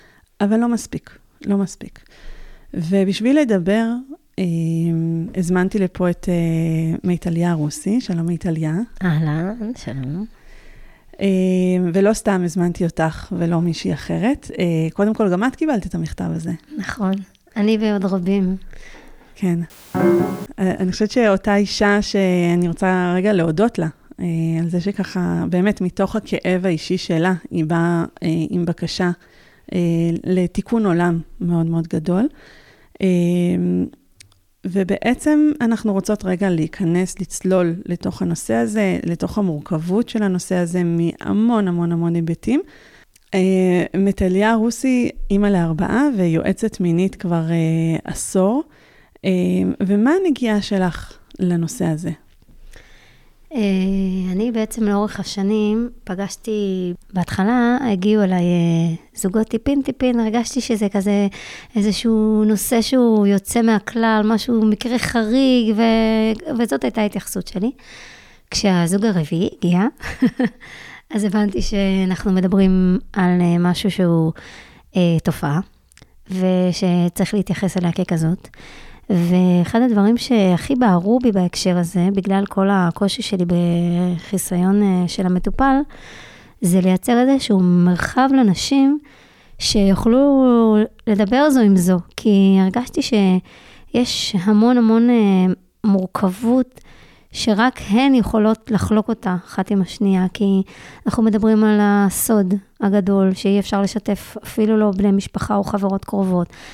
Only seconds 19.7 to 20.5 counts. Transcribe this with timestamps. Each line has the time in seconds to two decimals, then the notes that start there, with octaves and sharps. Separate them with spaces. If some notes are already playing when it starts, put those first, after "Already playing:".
19.95 F#3
19.99 F3 G3
20.19 F#3 G#3